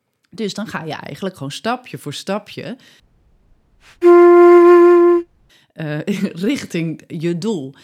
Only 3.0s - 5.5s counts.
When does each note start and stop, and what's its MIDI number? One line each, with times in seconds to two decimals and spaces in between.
4.03 5.16 65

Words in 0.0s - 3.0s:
Dus dan ga je eigenlijk gewoon stapje voor stapje